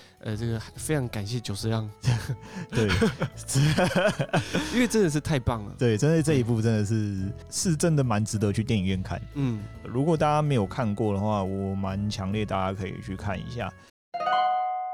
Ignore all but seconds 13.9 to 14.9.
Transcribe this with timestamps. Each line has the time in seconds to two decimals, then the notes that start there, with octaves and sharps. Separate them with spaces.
14.14 F5
14.20 D#5
14.26 F#5
14.32 C6